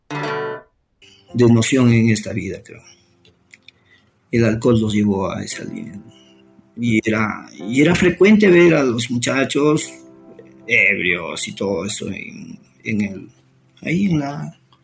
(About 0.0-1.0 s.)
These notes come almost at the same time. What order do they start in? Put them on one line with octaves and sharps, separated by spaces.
D3 G3 F#3 A3 B2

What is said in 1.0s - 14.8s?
de en esta vida, creo. El alcohol los llevó a esa línea. Y era, y era frecuente ver a los muchachos ebrios y todo eso en, el, ahí en, la,